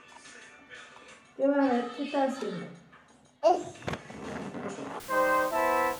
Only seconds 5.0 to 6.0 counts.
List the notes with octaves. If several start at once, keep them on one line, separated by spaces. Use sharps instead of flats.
G3 D#4 C5
B3 E4 C5 E5 A5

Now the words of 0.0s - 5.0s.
¿Qué va a ver? ¿Qué está haciendo?